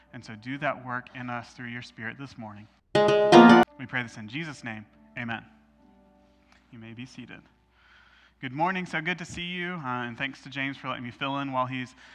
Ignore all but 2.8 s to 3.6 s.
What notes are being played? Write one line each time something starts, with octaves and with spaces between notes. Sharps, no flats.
G#3
G#3
F3 A#3 B3 F4
D5 F#5